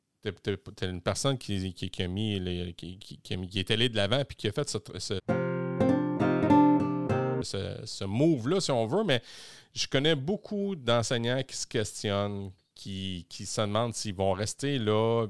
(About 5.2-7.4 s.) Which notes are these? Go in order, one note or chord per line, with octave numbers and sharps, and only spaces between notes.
C3 F3 C4
C4
D4
C3 F3 C4 D#4
D#4
D4
D4
C3 D#3 A#3 C4